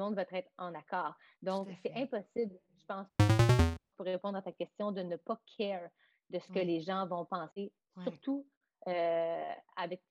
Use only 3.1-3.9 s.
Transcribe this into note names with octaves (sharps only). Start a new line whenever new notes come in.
G#2
A2
A#2
B2
E2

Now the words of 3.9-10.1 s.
pour répondre à ta question, de ne pas care de ce que les gens vont penser, surtout euh, avec,